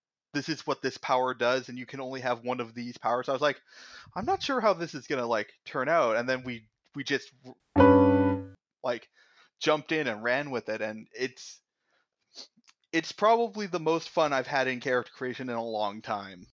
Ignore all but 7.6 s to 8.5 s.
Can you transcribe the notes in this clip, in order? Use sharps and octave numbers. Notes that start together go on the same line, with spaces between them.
G2 C#4 B4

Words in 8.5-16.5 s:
like jumped in and ran with it and it's it's probably the most fun I've had in character creation in a long time.